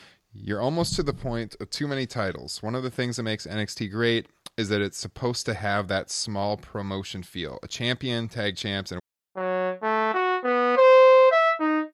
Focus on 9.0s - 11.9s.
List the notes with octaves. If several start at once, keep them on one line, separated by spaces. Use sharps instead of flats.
F#3
A3
F#4
B3
C5
E5
D#4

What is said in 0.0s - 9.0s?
You're almost to the point of too many titles. One of the things that makes NXT great is that it's supposed to have that small promotion feel a champion, tag champs, and